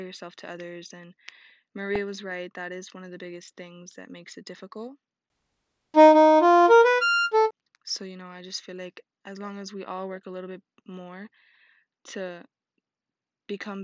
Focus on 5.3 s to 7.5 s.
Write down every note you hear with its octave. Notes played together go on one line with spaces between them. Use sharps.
D#4
D#4
F4
A#4
B4
F6
A4